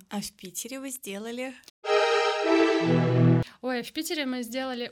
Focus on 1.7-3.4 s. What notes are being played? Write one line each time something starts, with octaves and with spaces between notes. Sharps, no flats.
G#4 A#4 D#5 G5 E6
E4 G4 A4 E5
B2 E3